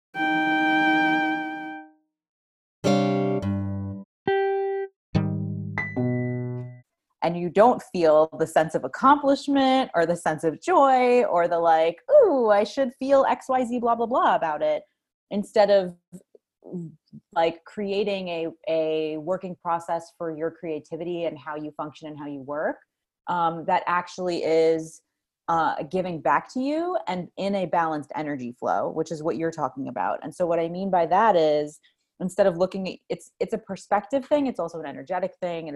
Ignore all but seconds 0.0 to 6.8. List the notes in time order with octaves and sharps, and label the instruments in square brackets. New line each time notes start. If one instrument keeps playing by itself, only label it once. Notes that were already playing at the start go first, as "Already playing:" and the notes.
[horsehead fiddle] D#4 G5
[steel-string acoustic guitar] C3 G3 D4 C#5 D5 F5
G2
[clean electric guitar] G4
[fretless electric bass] G#2 D#3 G3
[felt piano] B6
B2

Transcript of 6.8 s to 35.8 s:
and you don't feel the sense of accomplishment or the sense of joy or the like, ooh, I should feel XYZ blah blah blah about it instead of like creating a, a working process for your creativity and how you function and how you work um, that actually is uh, giving back to you and in a balanced energy flow which is what you're talking about. And so what i mean by that is instead of looking at it's it's a perspective thing it's also an energetic thing and